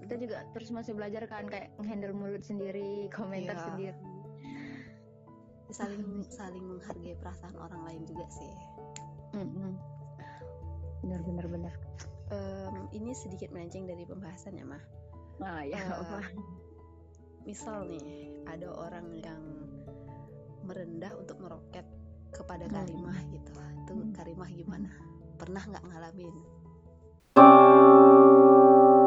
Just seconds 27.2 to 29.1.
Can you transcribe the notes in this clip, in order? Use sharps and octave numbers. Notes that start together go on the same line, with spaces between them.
C3 C4 C#4 D5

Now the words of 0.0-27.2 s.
Kita juga terus masih belajar kan kayak handle mulut sendiri, komentar Iya. sendiri. saling saling menghargai perasaan orang lain juga sih Mm-mm. Benar-benar benar. Em, ini sedikit melenceng dari pembahasan ya mah Ah ya. Apa? misal nih ada orang yang merendah untuk meroket kepada Hmm. karimah gitu. Itu Hmm. karimah gimana? Pernah nggak ngalamin?